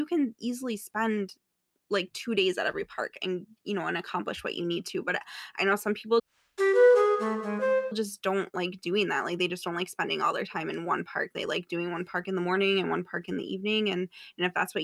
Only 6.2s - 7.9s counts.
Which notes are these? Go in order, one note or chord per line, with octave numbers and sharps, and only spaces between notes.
G4
B4
G#4
A3
G#3
C5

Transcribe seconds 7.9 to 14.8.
just don't like doing that like they just don't like spending all their time in one park they like doing one park in the morning and one park in the evening and and if that's what